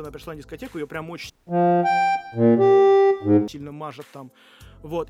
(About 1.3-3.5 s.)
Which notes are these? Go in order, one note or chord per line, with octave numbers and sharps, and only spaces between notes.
F3
G5
A#2
G4
G#2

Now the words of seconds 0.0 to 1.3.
она пришла на дискотеку, ее прям очень